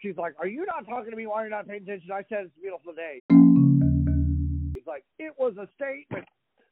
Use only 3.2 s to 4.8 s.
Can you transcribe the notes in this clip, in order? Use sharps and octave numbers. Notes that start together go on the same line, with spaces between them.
F3 A#3 C#4
C#3
D#2
D#2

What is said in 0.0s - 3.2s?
She's like, "Are you not talking to me? Why are you not paying attention?" I said it's a beautiful day.